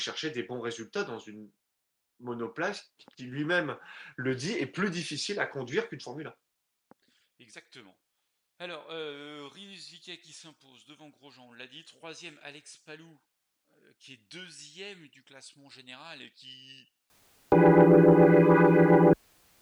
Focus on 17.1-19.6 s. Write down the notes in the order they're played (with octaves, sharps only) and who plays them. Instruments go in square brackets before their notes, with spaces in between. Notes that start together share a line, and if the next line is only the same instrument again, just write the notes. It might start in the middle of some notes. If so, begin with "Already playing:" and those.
[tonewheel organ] E3 F3 D4 G4 G#4 B4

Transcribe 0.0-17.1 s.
chercher des bons résultats dans une monoplace qui lui-même le dit est plus difficile à conduire qu'une Formule 1. Exactement. Alors, euh, Rinus qui s'impose devant Grosjean, on l'a dit. Troisième, Alex Palou, euh, qui est deuxième du classement général et qui